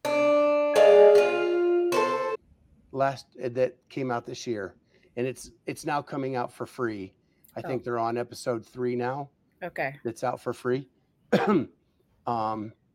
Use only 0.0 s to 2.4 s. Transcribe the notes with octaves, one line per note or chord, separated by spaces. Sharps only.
D4
G#3 G#4 D5 F5
F4 F5
A4 B4 C5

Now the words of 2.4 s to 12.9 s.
last uh, that came out this year, and it's it's now coming out for free. I Oh. think they're on episode three now. Okay. it's out for free. um,